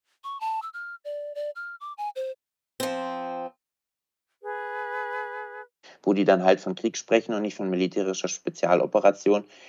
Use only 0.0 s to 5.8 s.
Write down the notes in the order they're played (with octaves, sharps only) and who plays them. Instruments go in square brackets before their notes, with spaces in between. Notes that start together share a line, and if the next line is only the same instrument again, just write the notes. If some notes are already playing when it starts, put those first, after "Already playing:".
[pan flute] C#6
A5
E6
F6
D5
D5
F6
D6
G#5
C5
[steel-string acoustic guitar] F3 C4
[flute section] G#4 B4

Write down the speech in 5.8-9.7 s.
wo die dann halt von Krieg sprechen und nicht von militärischer Spezialoperation,